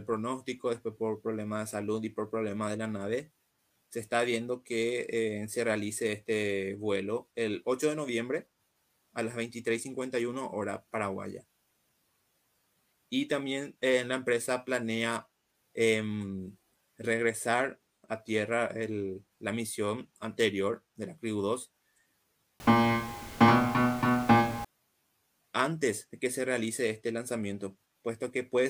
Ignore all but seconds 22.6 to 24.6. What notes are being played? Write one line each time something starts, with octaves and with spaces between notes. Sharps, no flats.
A#2
A#2
B2
B2
B2
A#2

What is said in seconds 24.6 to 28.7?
antes de que se realice este lanzamiento, puesto que puede